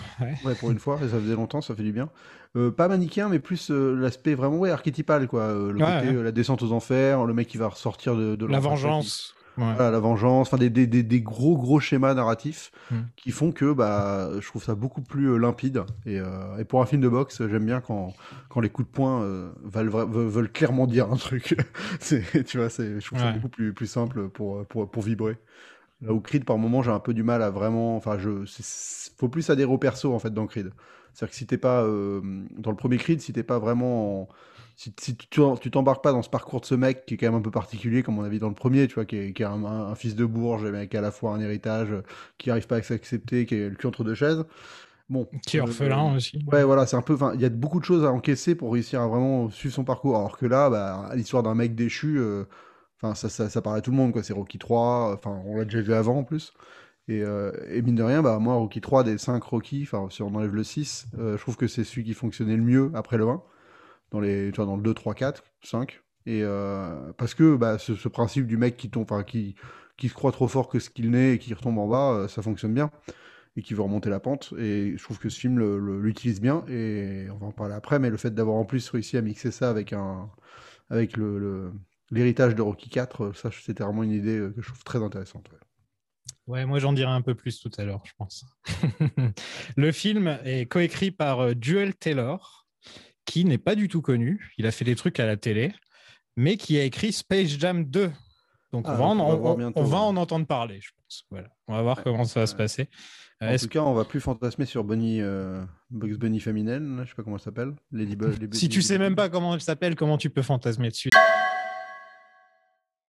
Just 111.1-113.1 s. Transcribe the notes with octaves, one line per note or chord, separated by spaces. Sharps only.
E5 F#5 C#6 G6 G#6 B6